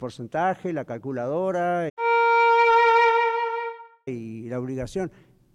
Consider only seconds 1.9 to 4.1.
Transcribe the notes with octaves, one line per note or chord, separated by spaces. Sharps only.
A#4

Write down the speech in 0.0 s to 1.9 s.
porcentaje, la calculadora